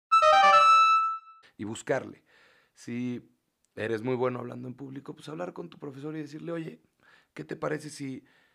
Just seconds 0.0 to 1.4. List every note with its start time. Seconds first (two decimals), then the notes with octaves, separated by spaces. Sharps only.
0.12 E6
0.22 D#5
0.32 G5
0.42 D5
0.53 E6